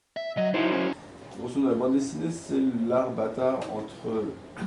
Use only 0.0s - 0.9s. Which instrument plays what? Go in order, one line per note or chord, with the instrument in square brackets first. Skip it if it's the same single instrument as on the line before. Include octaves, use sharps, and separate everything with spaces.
[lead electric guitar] E5
[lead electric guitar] F#3 [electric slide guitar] D#5
[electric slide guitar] F#3 E4 C5 [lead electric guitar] D#4
[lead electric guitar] C#4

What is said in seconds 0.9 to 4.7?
Grosso modo, la bande dessinée, c'est l'art bâtard entre